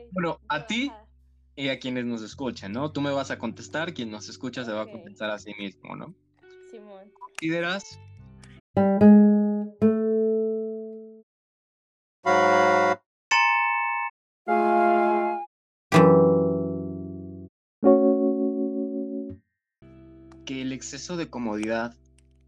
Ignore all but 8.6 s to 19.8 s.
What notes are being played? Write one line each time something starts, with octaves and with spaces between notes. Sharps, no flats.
G3
G#3
A3
G#2 F#3 F#4 F5 B5
G#5 A#5 C6 A6 C#7 E7
G#3 A3 F4 F5 G#5
F#2 E3 G4
A3 C#4 F#4 C#5